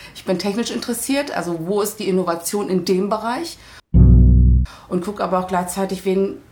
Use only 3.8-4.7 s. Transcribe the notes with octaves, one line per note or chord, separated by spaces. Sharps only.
B1 G2 B2 F3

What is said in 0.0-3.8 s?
ich bin technisch interessiert, also wo ist die Innovation in dem Bereich